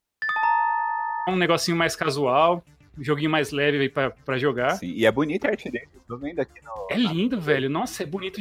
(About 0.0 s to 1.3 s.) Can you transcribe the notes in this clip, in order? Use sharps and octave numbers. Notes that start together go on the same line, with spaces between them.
A6
D#6
A5
A#5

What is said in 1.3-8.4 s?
um negocinho mais casual, um joguinho mais leve pra, pra jogar. Sim, e é bonita a arte dele, tô vendo aqui no... É lindo, velho. Nossa, é bonito